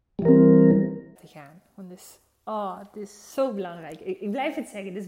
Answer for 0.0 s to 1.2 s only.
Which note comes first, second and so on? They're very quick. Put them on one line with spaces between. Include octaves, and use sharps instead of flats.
G3 E3 A#4 C4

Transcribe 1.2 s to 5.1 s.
te gaan. Want dus, oh, het is zo belangrijk. Ik, ik blijf het zeggen, het is